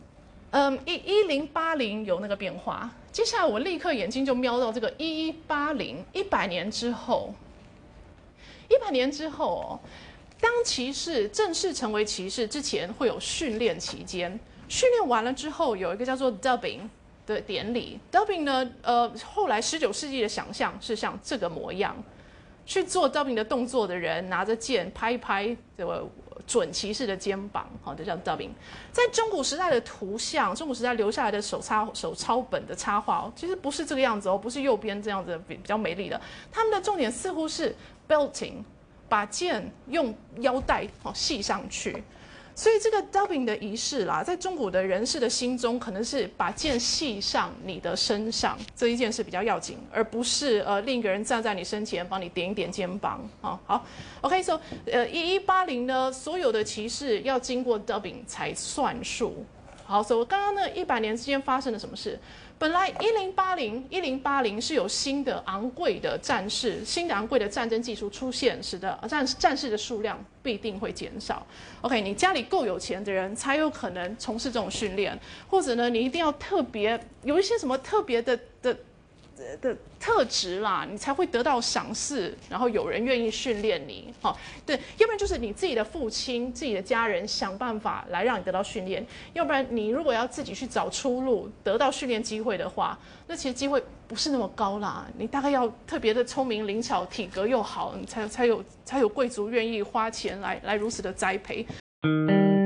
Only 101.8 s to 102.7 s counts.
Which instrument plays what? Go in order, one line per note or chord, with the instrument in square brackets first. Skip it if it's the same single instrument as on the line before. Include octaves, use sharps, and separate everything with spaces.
[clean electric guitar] D#3
G3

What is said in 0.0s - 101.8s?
嗯，一一零八零有那个变化，接下来我立刻眼睛就瞄到这个一一八零一百年之后，一百年之后哦，当骑士正式成为骑士之前，会有训练期间。训练完了之后，有一个叫做 dubbing 的典礼。dubbing 呢，呃，后来十九世纪的想象是像这个模样，去做 dubbing 的动作的人拿着剑拍一拍这个 准骑士的肩膀，好，这叫 dubbing。在中古时代的图像，中古时代留下来的手插手抄本的插画哦，其实不是这个样子哦，不是右边这样子比比较美丽的。他们的重点似乎是 belting，把剑用腰带哦系上去。所以这个 dubbing 的仪式啦，在中古的人士的心中，可能是把剑系上你的身上这一件事比较要紧，而不是呃另一个人站在你身前帮你点一点肩膀啊。好，OK，so 呃一一八零呢，所有的骑士要经过 dubbing 才算数。好，所以我刚刚那一百年之间发生了什么事？本来一零八零一零八零是有新的昂贵的战士，新的昂贵的战争技术出现，使得战战士的数量必定会减少。OK，你家里够有钱的人才有可能从事这种训练，或者呢，你一定要特别有一些什么特别的的的特质啦，你才会得到赏识，然后有人愿意训练你，好，对，要不然就是你自己的父亲、自己的家人想办法来让你得到训练，要不然你如果要自己去找出路、得到训练机会的话，那其实机会不是那么高啦。你大概要特别的聪明、灵巧、体格又好，你才才有才有贵族愿意花钱来来如此的栽培，